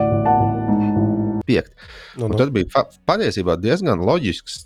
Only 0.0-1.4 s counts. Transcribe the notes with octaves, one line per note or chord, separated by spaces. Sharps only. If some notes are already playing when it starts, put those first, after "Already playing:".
Already playing: A1 D2 D5 F#5
A1
F#5 A5
A1
G#2
A1